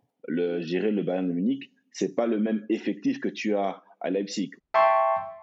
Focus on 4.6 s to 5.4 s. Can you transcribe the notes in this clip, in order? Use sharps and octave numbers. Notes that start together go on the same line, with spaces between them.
E5 G5 A5 C6 C#6